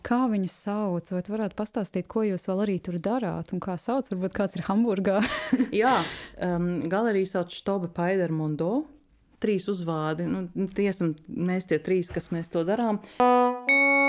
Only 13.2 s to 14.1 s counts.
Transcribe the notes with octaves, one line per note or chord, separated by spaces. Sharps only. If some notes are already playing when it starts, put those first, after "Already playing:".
Already playing: B3
C#4 C#7